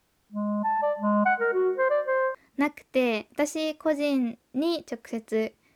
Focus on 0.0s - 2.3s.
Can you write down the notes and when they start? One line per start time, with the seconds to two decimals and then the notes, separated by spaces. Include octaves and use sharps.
0.32 G#3
0.64 A5
0.82 D5
0.99 G#3
1.26 F#5
1.40 A#4
1.54 F#4
1.78 C5
1.90 D5
2.07 C5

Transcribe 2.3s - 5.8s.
なくて、私個人に直接